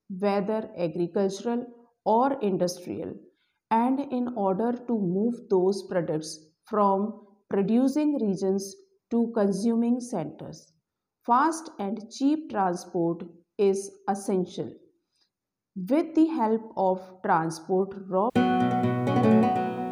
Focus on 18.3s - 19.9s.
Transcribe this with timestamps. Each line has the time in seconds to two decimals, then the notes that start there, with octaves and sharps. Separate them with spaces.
18.35 F#3 B3
18.60 B2
18.71 B3
18.83 B2
19.07 F#3 C#4
19.16 B3
19.23 A3 C#4
19.31 F#3
19.43 B3
19.56 F#3